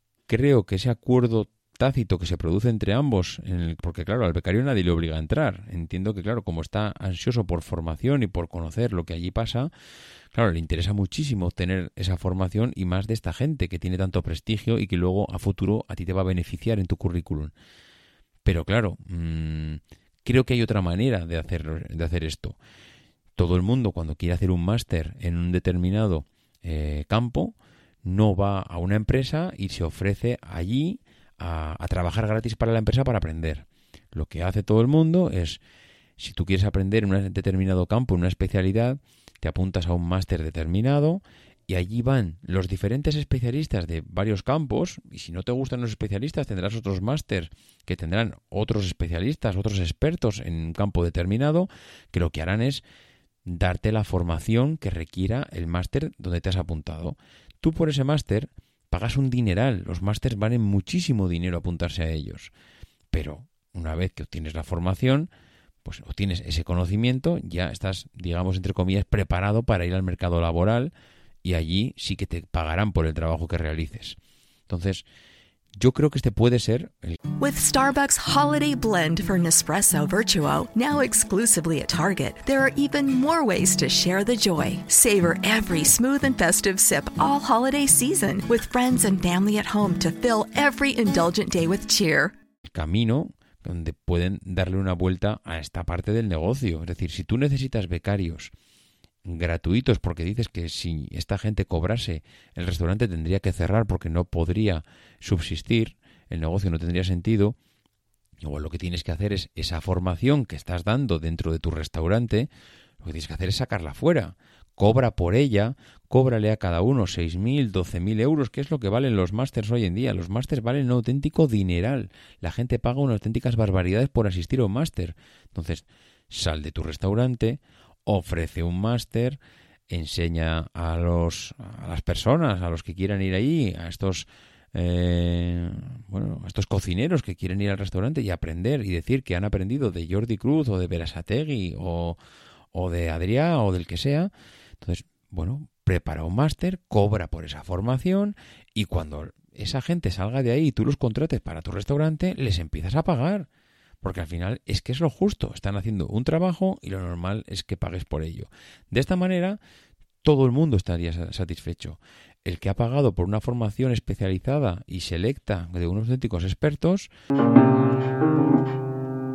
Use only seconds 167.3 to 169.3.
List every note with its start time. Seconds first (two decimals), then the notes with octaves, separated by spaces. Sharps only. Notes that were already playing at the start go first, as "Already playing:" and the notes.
Already playing: C#3
167.39 A#2
167.56 C3
168.21 D#3
168.37 C#3
168.48 C#3
168.54 C3